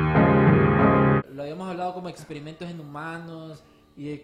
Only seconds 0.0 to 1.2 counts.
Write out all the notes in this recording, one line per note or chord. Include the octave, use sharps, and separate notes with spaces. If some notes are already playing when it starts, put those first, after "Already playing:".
Already playing: D#2
C#3 F3 G#3
D#2
C#3 F3 G#3